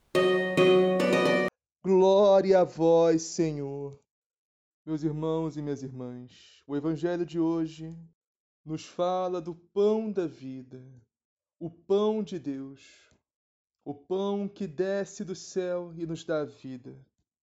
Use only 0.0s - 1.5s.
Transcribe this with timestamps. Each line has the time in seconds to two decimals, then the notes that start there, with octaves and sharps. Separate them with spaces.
0.15 F#3 D#5
0.57 F#3 D#5
0.99 B3 D5
1.13 D#5
1.25 D5